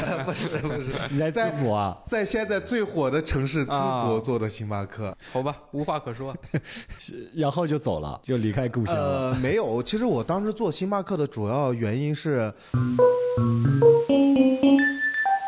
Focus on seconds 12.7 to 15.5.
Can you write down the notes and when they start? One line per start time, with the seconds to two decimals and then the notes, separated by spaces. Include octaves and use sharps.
12.74 B2
12.99 B4
13.37 A#2
13.65 C#3
13.82 A#4
14.09 C#4
14.36 C4
14.63 C#4
14.79 A6
15.14 A6
15.25 G5